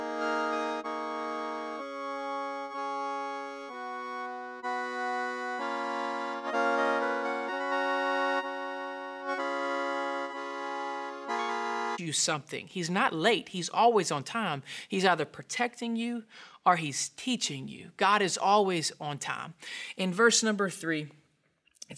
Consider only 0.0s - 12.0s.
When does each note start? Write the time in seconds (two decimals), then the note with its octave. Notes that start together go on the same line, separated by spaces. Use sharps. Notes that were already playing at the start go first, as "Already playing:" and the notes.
Already playing: A#3 D#4 G#4
0.21 F6
0.52 D#6
0.84 A#3 D#4 G#4 C#6
1.78 C#4 G#4
2.73 C#4 G#4
3.69 B3 F#4
4.63 B3 F#4 B5
5.59 A#3 C#4 F4
6.46 D#5
6.53 A#3 C#4 F4 F5
6.77 D#5
7.01 B4
7.24 F#5
7.48 C#4 F#4 A#5
7.60 B5
7.71 A#5
8.43 C#4 F#4
9.28 C#6
9.37 C#4 F4 G#4 B5
10.33 C#4 F4 G#4
11.28 A#3 F4 G#4 B5
11.38 C#6
11.48 B5